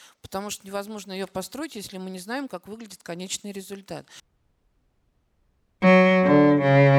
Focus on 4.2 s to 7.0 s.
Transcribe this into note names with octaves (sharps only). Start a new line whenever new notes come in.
F#3
D3
C#3